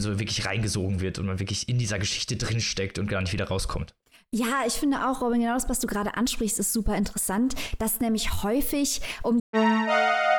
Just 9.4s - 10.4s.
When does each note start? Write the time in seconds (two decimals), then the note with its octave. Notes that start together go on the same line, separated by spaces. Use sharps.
9.53 A3 A#5
9.87 D#5 F5 F#5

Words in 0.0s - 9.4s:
so wirklich reingesogen wird und man wirklich in dieser Geschichte drinsteckt und gar nicht wieder rauskommt. Ja, ich finde auch, Robin, genau das, was du gerade ansprichst, ist super interessant, dass nämlich häufig um